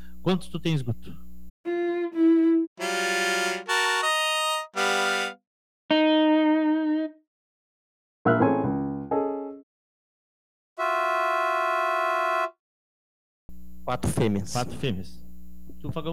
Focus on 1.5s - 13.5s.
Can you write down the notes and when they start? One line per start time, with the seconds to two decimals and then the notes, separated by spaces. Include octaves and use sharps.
1.65 F4
2.15 E4
2.80 F#3 G3 F4
3.69 F#4 A#4 A5
4.03 D#5 A#5
4.77 G3 B3 F5
5.91 D#4
8.25 A#1 A#3 E5 F6 F#6
8.40 A1 A3 C4 G#4 C#5 G#5
8.64 C#2
9.11 C#4 G#4 A4 D#5
10.79 F4 F#4 E5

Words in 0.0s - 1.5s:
Quantos tu tens, Guto?